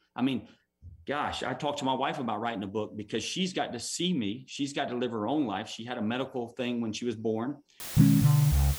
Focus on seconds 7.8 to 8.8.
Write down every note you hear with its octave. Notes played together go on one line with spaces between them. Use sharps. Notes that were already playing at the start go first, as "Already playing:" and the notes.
B2 D#3 G#3 C#4
B2 D3
C#2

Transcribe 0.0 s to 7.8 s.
I mean, gosh, I talked to my wife about writing a book because she's got to see me. She's got to live her own life. She had a medical thing when she was born.